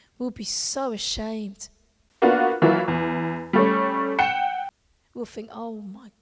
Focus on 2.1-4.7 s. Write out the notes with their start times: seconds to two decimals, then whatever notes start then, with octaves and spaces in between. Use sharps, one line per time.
2.22 A#3 B3 D4 F4 F#4
2.62 E3 F#3 A#3 E4 F4
2.88 E2
3.53 G3 A3 C#4
4.19 F#5 G5 C#7 E7